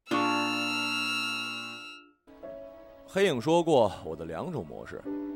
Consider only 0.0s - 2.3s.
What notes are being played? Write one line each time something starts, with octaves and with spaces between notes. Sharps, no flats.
A#2 D4 F4 G#4 C#6 E6 F6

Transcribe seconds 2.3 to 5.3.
黑影说过，我的两种模式